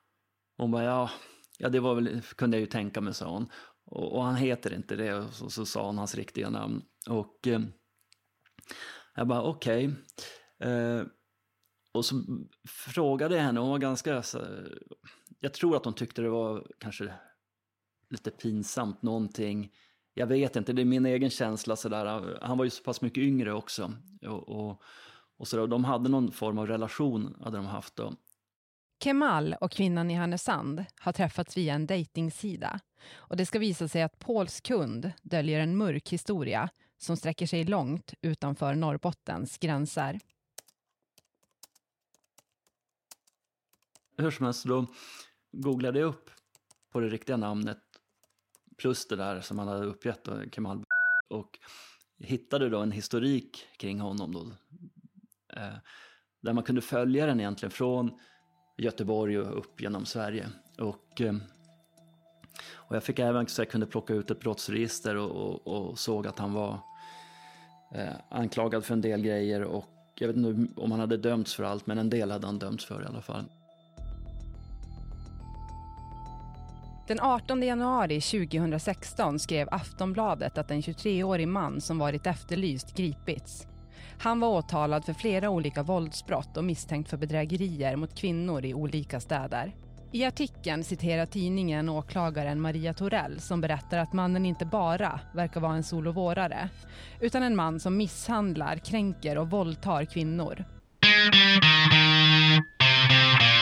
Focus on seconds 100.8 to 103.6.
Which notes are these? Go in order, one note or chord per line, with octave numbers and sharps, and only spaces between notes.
G#3
G3
D#3
D#3
C3
C3
A#2